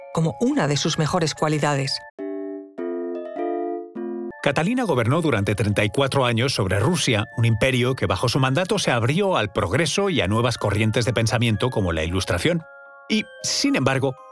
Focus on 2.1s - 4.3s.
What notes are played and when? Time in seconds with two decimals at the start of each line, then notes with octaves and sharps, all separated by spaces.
2.19 D4 G4 E5
2.78 C4 F4 A4 E5
3.15 D#5
3.25 E5
3.36 D4 F4 A4 F5
3.95 A3 C4 F4